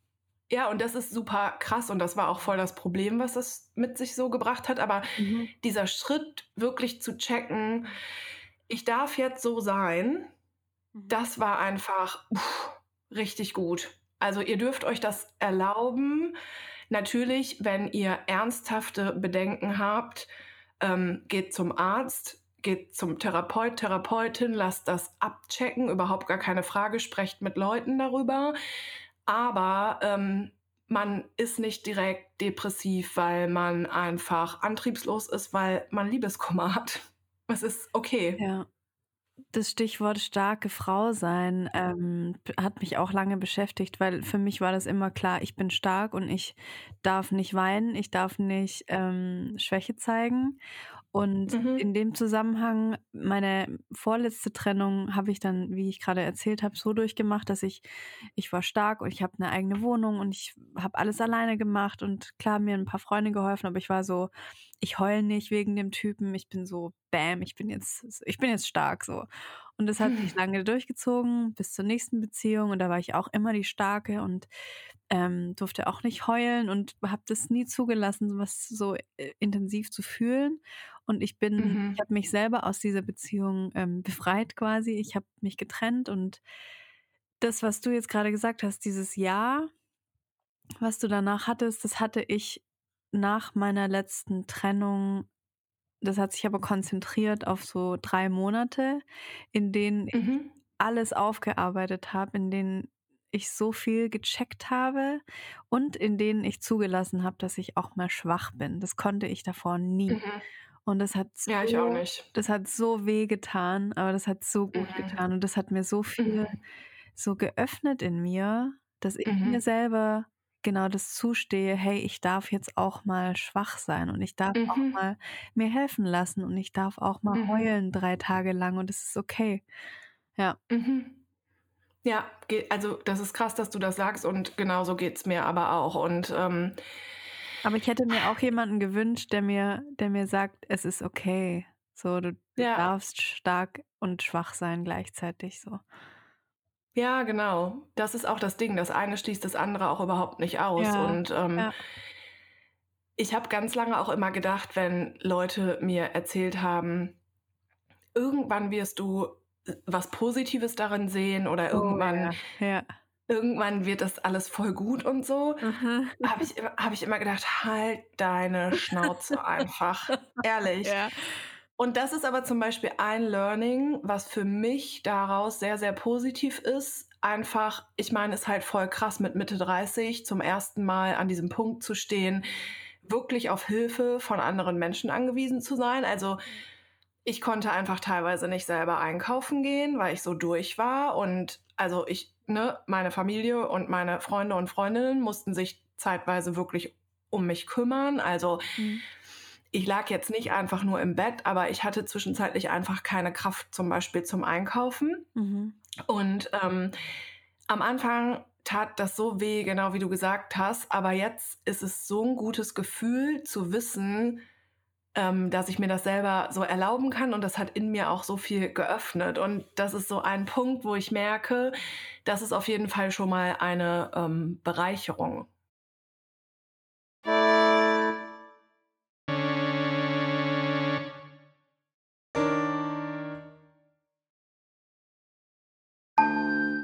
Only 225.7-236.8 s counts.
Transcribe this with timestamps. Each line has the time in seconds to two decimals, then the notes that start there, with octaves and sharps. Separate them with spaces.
227.26 A3 E4 D5 A6
229.28 D3 C#4
232.35 D#3 D4 A#4 C#5 D5
236.18 D2 A5 G6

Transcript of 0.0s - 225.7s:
Ja, und das ist super krass und das war auch voll das Problem, was das mit sich so gebracht hat. Aber mhm. dieser Schritt wirklich zu checken, ich darf jetzt so sein, mhm. das war einfach, uff, richtig gut. Also ihr dürft euch das erlauben. Natürlich, wenn ihr ernsthafte Bedenken habt, ähm, geht zum Arzt, geht zum Therapeut, Therapeutin, lasst das abchecken, überhaupt gar keine Frage, sprecht mit Leuten darüber. Aber ähm, man ist nicht direkt depressiv, weil man einfach antriebslos ist, weil man Liebeskummer hat. Es ist okay. Ja. Das Stichwort starke Frau sein ähm, hat mich auch lange beschäftigt, weil für mich war das immer klar, ich bin stark und ich darf nicht weinen, ich darf nicht ähm, Schwäche zeigen. Und mhm. in dem Zusammenhang, meine vorletzte Trennung habe ich dann, wie ich gerade erzählt habe, so durchgemacht, dass ich, ich war stark und ich habe eine eigene Wohnung und ich habe alles alleine gemacht und klar mir ein paar Freunde geholfen, aber ich war so, ich heul nicht wegen dem Typen, ich bin so, bam, ich bin jetzt, ich bin jetzt stark so. Und das hat sich lange durchgezogen bis zur nächsten Beziehung und da war ich auch immer die Starke und ähm, durfte auch nicht heulen und habe das nie zugelassen, was so äh, intensiv zu fühlen. Und ich bin, mhm. ich habe mich selber aus dieser Beziehung ähm, befreit quasi. Ich habe mich getrennt und das, was du jetzt gerade gesagt hast, dieses Jahr, was du danach hattest, das hatte ich nach meiner letzten Trennung das hat sich aber konzentriert auf so drei Monate, in denen mhm. ich alles aufgearbeitet habe, in denen ich so viel gecheckt habe und in denen ich zugelassen habe, dass ich auch mal schwach bin. Das konnte ich davor nie. Mhm. Und das hat so, ja, ich auch nicht. Das hat so weh getan, aber das hat so gut mhm. getan und das hat mir so viel mhm. so geöffnet in mir, dass ich mir mhm. selber genau das zustehe, hey, ich darf jetzt auch mal schwach sein und ich darf mhm. auch mal mir helfen lassen und ich darf auch mal mhm. heulen drei Tage lang und es ist okay. Ja. Mhm. Ja, also das ist krass, dass du das sagst und genauso geht es mir aber auch. Und ähm, aber ich hätte mir auch jemanden gewünscht, der mir, der mir sagt, es ist okay. So, du, ja. darfst stark und schwach sein gleichzeitig so. Ja, genau. Das ist auch das Ding. Das eine schließt das andere auch überhaupt nicht aus. Ja, und ähm, ja. ich habe ganz lange auch immer gedacht, wenn Leute mir erzählt haben, irgendwann wirst du was Positives darin sehen oder oh, irgendwann, oh, ja. irgendwann wird das alles voll gut und so, mhm. habe ich, hab ich immer gedacht, halt deine Schnauze einfach. Ehrlich. Und das ist aber zum Beispiel ein Learning, was für mich daraus sehr, sehr positiv ist. Einfach, ich meine, es ist halt voll krass mit Mitte 30 zum ersten Mal an diesem Punkt zu stehen, wirklich auf Hilfe von anderen Menschen angewiesen zu sein. Also ich konnte einfach teilweise nicht selber einkaufen gehen, weil ich so durch war. Und also ich, ne, meine Familie und meine Freunde und Freundinnen mussten sich zeitweise wirklich um mich kümmern. Also mhm ich lag jetzt nicht einfach nur im Bett, aber ich hatte zwischenzeitlich einfach keine Kraft zum Beispiel zum Einkaufen. Mhm. Und ähm, am Anfang tat das so weh, genau wie du gesagt hast, aber jetzt ist es so ein gutes Gefühl zu wissen, ähm, dass ich mir das selber so erlauben kann und das hat in mir auch so viel geöffnet. Und das ist so ein Punkt, wo ich merke, das ist auf jeden Fall schon mal eine ähm, Bereicherung